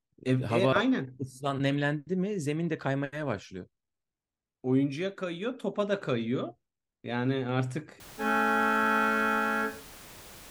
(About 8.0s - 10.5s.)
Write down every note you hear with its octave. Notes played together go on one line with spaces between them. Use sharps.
A3 C#4 A4 G#5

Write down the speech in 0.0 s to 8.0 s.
e, e, Hava aynen. ıslan, nemlendi mi zemin de kaymaya başlıyor. Oyuncuya kayıyor, topa da kayıyor. Yani artık